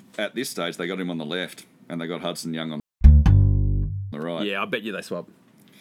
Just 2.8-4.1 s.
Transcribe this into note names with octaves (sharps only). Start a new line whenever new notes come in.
D2
G1